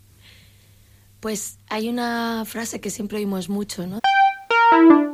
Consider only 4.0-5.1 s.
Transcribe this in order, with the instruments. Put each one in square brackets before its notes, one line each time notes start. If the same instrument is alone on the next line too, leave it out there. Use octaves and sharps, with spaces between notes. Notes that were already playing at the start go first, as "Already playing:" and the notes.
[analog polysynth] G5
A#4
E4
D4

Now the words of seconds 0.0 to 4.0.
Pues hay una frase que siempre oímos mucho, ¿no?